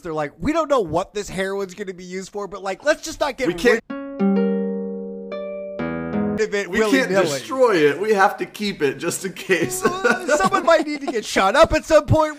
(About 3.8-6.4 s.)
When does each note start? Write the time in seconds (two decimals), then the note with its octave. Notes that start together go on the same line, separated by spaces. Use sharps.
3.90 C#4
4.19 G3
4.36 A#4
5.32 D5
5.79 E2
6.13 G#2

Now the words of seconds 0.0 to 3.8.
They're like, we don't know what this heroin's going to be used for, but like, let's just not get we can't.